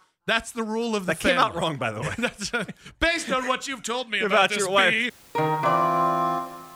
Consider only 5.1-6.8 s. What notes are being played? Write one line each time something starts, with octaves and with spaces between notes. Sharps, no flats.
D#3 A#4
E3 C4 F4 D5